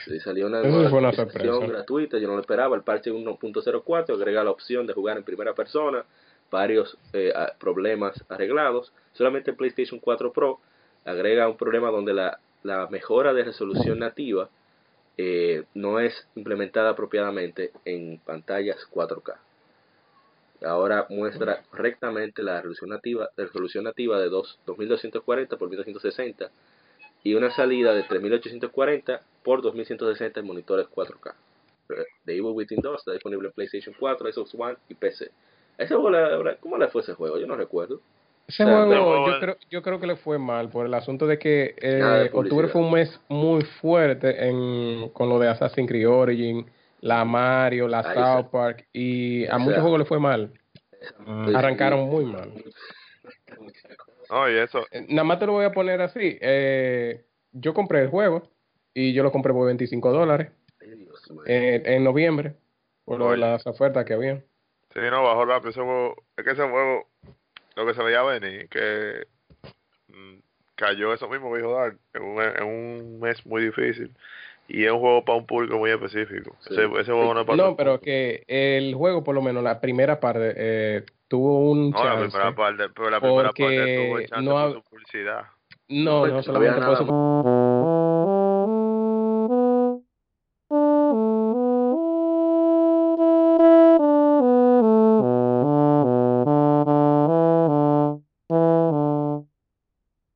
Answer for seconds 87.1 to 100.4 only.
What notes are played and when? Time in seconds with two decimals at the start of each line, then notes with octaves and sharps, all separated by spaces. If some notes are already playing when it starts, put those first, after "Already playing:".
Already playing: D3
87.44 B2
87.84 E3
88.25 G3
88.66 A3
89.49 B3
90.71 D4
91.13 A3
91.54 B3
91.95 E4
93.18 E4
93.59 E4
93.99 D4
94.41 B3
94.81 A3
95.22 B2
95.64 D3
96.04 B2
96.46 D3
96.86 D3
97.27 E3
97.68 D3
98.51 E3
98.92 D3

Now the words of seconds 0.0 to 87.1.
Sí, salió una nueva sorpresa. gratuita, yo no lo esperaba. El parche 1.04 agrega la opción de jugar en primera persona, varios eh, problemas arreglados. Solamente en PlayStation 4 Pro agrega un problema donde la, mejora de resolución nativa eh, no es implementada apropiadamente en pantallas 4K. Ahora muestra correctamente la resolución nativa, la resolución nativa de 2, 2240 por 1260 y una salida de 3840 por 2160 en monitores 4K. Eh, The Evil Within 2 está disponible en PlayStation 4, Xbox One y PC. Ese juego, ¿Cómo le fue ese juego? Yo no recuerdo. Ese O sea, juego, yo creo, yo creo que le fue mal por el asunto de que eh, Nada de octubre fue un mes muy fuerte en, con lo de Assassin's Creed Origin, la Mario, la Ahí South. Park y a O muchos sea, juegos le fue mal. Arrancaron muy mal. Oye, eso, Eh, Nada más te lo voy a poner así. eh, yo compré el juego y yo lo compré por 25 dólares en, noviembre por Oye. las ofertas que había. sí, no, bajó rápido ese juego. Es que ese juego, lo que se veía venir, que mm, cayó eso mismo que dijo Dar, en un, en un mes muy difícil. Y es un juego para un público muy específico. Sí. Ese, ese juego no es para No, el pero que el juego, por lo menos la primera parte, eh, tuvo un No, la chance. primera parte, pero la primera porque parte tuvo chance no por su publicidad. No, Pues, no no solamente por su más.